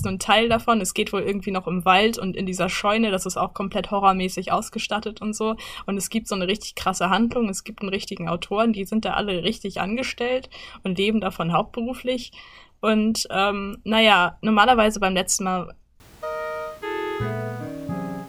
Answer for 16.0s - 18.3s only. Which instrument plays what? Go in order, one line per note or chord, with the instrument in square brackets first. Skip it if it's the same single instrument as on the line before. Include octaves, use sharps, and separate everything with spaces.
[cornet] A#4 [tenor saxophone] D#5
[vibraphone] E4 F#4 [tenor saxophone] G#4 [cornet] A4
[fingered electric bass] A#2 G#3 [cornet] B3 [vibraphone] A4 B4 E5
[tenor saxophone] D#3 [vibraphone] C#4 D5
[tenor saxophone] C3 [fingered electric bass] E3 F#3 C4 [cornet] G#4